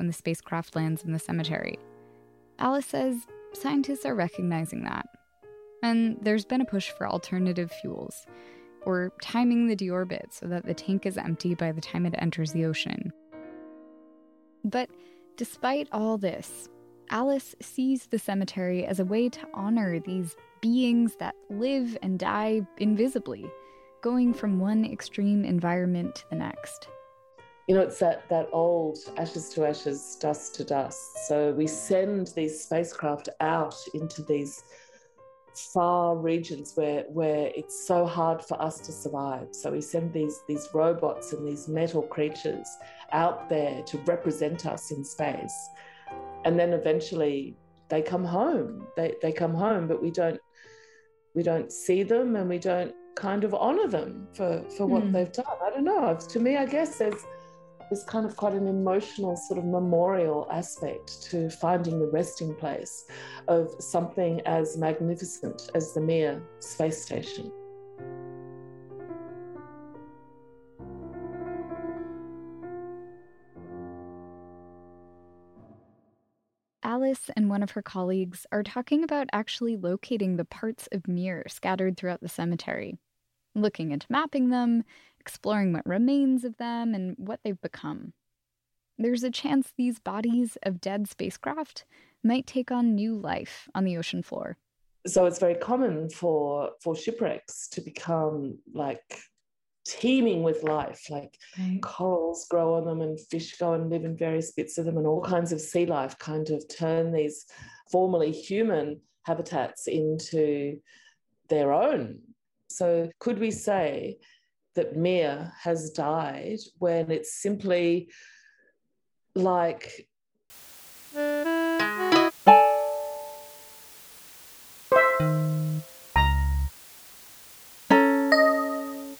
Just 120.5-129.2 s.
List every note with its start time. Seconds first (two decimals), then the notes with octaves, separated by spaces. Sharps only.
121.14 D4
121.45 E4
121.79 G#3
121.97 F#4
122.12 E4 D#5
122.46 A4 D5 G#5 A5
124.92 C5 E5
125.20 D#3
126.16 C#2 A#5
127.90 C#4 A4 A#5
128.32 D#5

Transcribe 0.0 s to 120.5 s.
when the spacecraft lands in the cemetery. Alice says scientists are recognizing that. And there's been a push for alternative fuels, or timing the deorbit so that the tank is empty by the time it enters the ocean. But despite all this, Alice sees the cemetery as a way to honor these beings that live and die invisibly, going from one extreme environment to the next you know, it's that, that old ashes to ashes, dust to dust. So we send these spacecraft out into these far regions where where it's so hard for us to survive. So we send these these robots and these metal creatures out there to represent us in space. And then eventually they come home. They they come home, but we don't we don't see them and we don't kind of honor them for, for what mm. they've done. I don't know. To me, I guess there's there's kind of quite an emotional sort of memorial aspect to finding the resting place of something as magnificent as the Mir space station. Alice and one of her colleagues are talking about actually locating the parts of Mir scattered throughout the cemetery, looking into mapping them, exploring what remains of them, and what they've become. There's a chance these bodies of dead spacecraft might take on new life on the ocean floor. So it's very common for for shipwrecks to become like teeming with life. Like right. corals grow on them and fish go and live in various bits of them, and all kinds of sea life kind of turn these formerly human habitats into their own. So, could we say that Mir has died when it's simply like